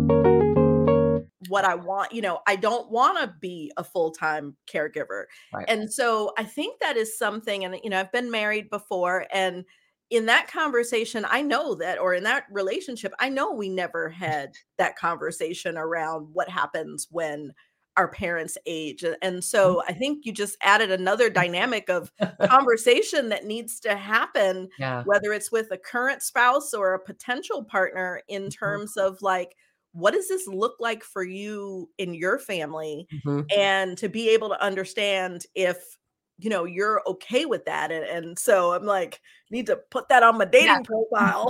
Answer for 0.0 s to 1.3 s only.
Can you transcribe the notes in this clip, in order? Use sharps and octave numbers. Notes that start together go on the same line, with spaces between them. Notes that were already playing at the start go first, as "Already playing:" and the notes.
Already playing: F2 D#3 A#3 C#4
A#4 C#5
F#4 A#4
G#4
F2 D#3 A#3 C#4 G#4 C5
A#4 C#5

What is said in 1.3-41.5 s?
what I want. You know, I don't want to be a full time caregiver. Right. And so I think that is something, and, you know, I've been married before and, in that conversation, I know that, or in that relationship, I know we never had that conversation around what happens when our parents age. And so. I think you just added another dynamic of conversation that needs to happen, yeah. whether it's with a current spouse or a potential partner, in mm-hmm. terms of like, what does this look like for you in your family? Mm-hmm. And to be able to understand if you know you're okay with that and, and so i'm like need to put that on my dating yeah. profile.